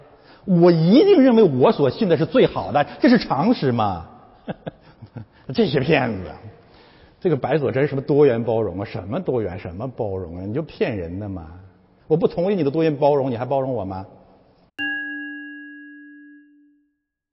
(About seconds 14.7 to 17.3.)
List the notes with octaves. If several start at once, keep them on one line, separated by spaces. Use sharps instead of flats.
D4 G#6 F7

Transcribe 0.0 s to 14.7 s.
我一定认为我所信的是最好的，这是常识嘛？这些骗子，这个白左真什么多元包容啊？什么多元？什么包容啊？你就骗人的嘛？我不同意你的多元包容，你还包容我吗？